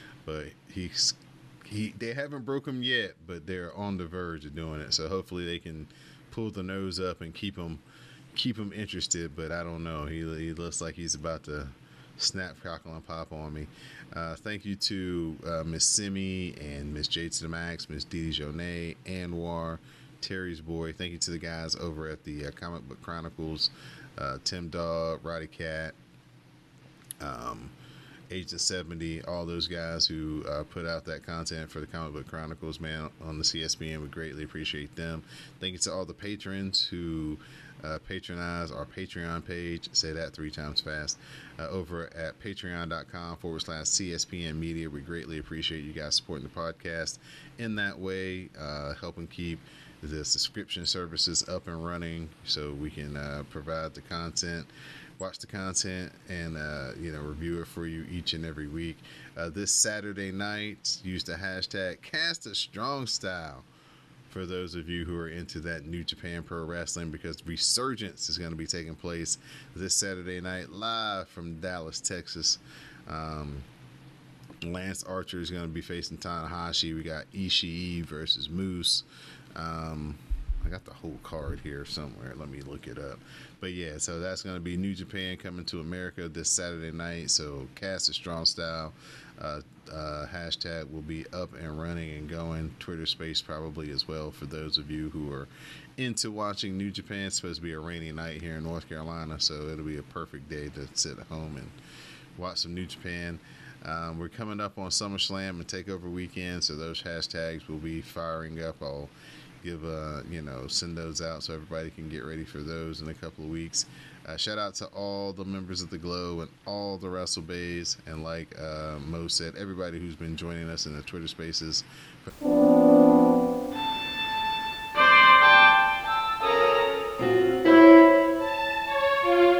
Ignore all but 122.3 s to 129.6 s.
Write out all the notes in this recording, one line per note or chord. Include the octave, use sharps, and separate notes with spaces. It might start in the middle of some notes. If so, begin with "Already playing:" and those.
F3 B3 C4 D4
A5
C5 D5
G5 A5
A5 E6
C#4 A4 A#4 A#5 D#6
C4 F4 F#4
E4 C5 C#5 E5
A5
C#5
F4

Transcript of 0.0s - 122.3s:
but he's he they haven't broke him yet, but they're on the verge of doing it. So hopefully they can pull the nose up and keep him keep him interested. But I don't know. He he looks like he's about to snap, crackle, and pop on me. Uh, thank you to uh, Miss Simi and Miss J to the Max, Miss Didi Jonay, Anwar, Terry's Boy. Thank you to the guys over at the uh, Comic Book Chronicles, uh, Tim Dog, Roddy Cat, um, Agent 70, all those guys who uh, put out that content for the Comic Book Chronicles, man, on the CSPN. We greatly appreciate them. Thank you to all the patrons who uh, patronize our Patreon page. Say that three times fast. Uh, over at patreon.com forward slash CSPN Media. We greatly appreciate you guys supporting the podcast in that way, uh, helping keep the subscription services up and running so we can uh, provide the content watch the content and uh, you know review it for you each and every week. Uh, this Saturday night, use the hashtag Cast a Strong Style for those of you who are into that New Japan Pro Wrestling because Resurgence is going to be taking place this Saturday night live from Dallas, Texas. Um, Lance Archer is going to be facing Tanahashi. We got Ishii versus Moose. Um, I got the whole card here somewhere. Let me look it up. But yeah, so that's going to be New Japan coming to America this Saturday night. So cast a strong style. Uh, uh, hashtag will be up and running and going. Twitter space probably as well for those of you who are into watching New Japan. It's supposed to be a rainy night here in North Carolina, so it'll be a perfect day to sit at home and watch some New Japan. Um, we're coming up on SummerSlam and Takeover weekend, so those hashtags will be firing up. I'll give uh you know send those out so everybody can get ready for those in a couple of weeks. Uh, shout out to all the members of the glow and all the wrestle bays and like uh, mo said everybody who's been joining us in the twitter spaces for